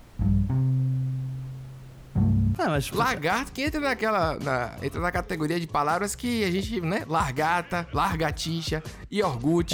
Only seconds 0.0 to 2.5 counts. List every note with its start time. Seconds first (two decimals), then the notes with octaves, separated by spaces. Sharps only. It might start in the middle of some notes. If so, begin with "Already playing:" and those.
0.19 A#1 G2
0.50 C3
2.16 C2 G2 F#3 A3